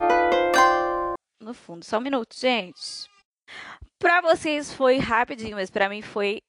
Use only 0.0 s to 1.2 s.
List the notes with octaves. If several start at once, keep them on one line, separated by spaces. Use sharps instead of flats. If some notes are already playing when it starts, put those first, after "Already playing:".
Already playing: D#4 F4 A4 D5 G5
B4
C5
D5 G5 C6